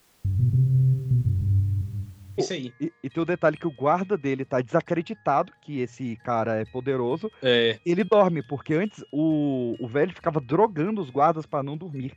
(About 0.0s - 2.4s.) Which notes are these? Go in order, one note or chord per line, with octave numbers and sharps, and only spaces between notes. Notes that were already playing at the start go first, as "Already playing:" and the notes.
G2
B2
C3
B2
G2
G2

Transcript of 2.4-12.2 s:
E, e tem o detalhe que o guarda dele tá desacreditado que esse cara é poderoso. É, Ele dorme, porque antes o, o velho ficava drogando os guardas pra não dormir.